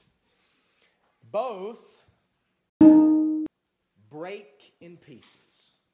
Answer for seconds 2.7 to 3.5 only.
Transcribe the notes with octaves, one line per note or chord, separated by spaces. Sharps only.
D#4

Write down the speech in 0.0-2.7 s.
Both